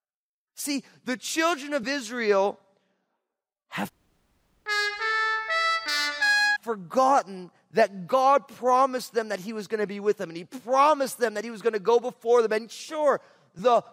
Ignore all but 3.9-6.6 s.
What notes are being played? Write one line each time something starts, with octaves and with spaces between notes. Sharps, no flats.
G#4
A4
E5
D4
G#5